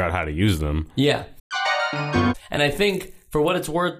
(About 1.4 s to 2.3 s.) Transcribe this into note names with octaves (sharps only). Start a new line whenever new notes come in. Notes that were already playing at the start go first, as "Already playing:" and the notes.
F#5 G5 C6 D6 F#6 G6
D5 D#5 F#5 A#5 A#6 C#7
F6
D3 D#7
F#2 B3 F4 C#6 G6